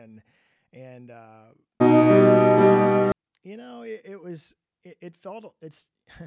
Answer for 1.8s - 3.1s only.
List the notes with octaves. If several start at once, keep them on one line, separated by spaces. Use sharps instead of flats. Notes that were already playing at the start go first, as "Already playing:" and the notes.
Already playing: B2 D#4 D#5
G3
G3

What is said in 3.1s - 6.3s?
you know, it, it was it, it felt it's